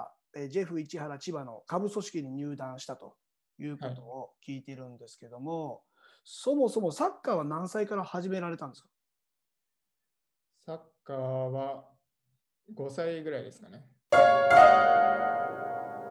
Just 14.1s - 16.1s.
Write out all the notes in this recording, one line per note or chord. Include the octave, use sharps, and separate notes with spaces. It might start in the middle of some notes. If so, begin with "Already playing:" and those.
C#5 F5
F5
D#5 F#5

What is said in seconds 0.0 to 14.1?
ら、ジェフ市原千葉の下部組織に入団したということを聞いているんですけども、そもそもサッカーは何歳から始められたんですか？サッカーは 5歳ぐらいですかね。